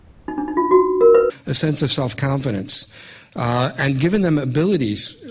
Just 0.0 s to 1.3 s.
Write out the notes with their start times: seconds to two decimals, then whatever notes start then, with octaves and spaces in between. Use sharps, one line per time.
0.28 D#4
0.38 D4
0.48 D#4
0.57 F4
0.71 F#4
1.01 A#4
1.15 B4